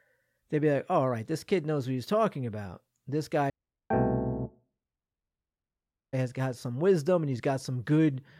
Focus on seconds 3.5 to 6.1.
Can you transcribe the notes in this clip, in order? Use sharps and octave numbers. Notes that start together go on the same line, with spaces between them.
C2 B2 A3 G5